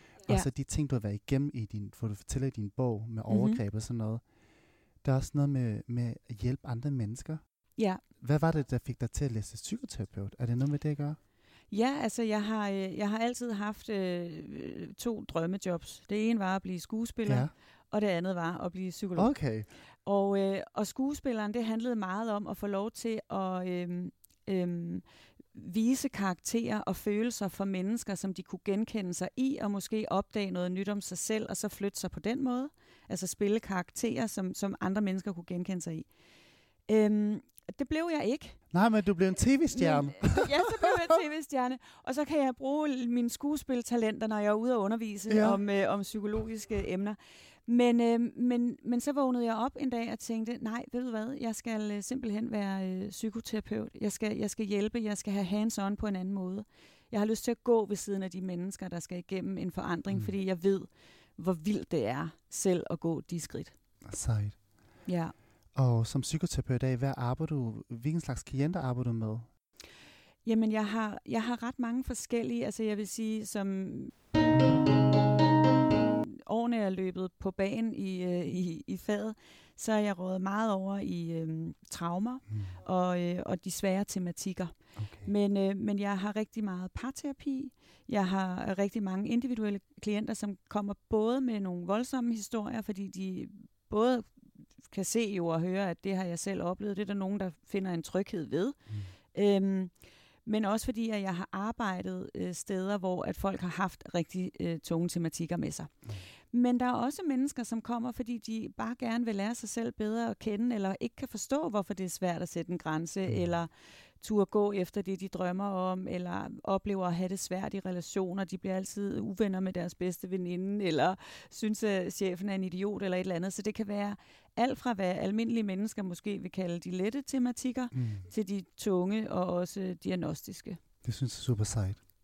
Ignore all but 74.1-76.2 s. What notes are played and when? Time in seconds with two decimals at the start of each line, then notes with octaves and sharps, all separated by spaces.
74.34 A#2 D#4
74.52 C3
74.60 C4
74.69 D3
74.86 C3 G#3
75.13 G#3
75.39 D#4
75.64 C4
75.90 A#2 G#3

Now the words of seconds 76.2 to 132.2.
årene er løbet på banen i, øh, i, i faget, så er jeg rådet meget over i øh, traumer Mm. og, øh, og de svære tematikker. Okay. Men, øh, men jeg har rigtig meget parterapi. Jeg har rigtig mange individuelle klienter, som kommer både med nogle voldsomme historier, fordi de både kan se jo og høre, at det har jeg selv oplevet. Det er der nogen, der finder en tryghed ved. Mm. Øhm, men også fordi, at jeg har arbejdet øh, steder, hvor at folk har haft rigtig øh, tunge tematikker med sig. Mm. Men der er også mennesker, som kommer, fordi de bare gerne vil lære sig selv bedre at kende, eller ikke kan forstå, hvorfor det er svært at sætte en grænse, Mm. eller turde gå efter det, de drømmer om, eller oplever at have det svært i relationer. De bliver altid uvenner med deres bedste veninde, eller synes, at chefen er en idiot, eller et eller andet. Så det kan være alt fra, hvad almindelige mennesker måske vil kalde de lette tematikker, Mm. til de tunge og også diagnostiske. Det synes jeg er super sejt.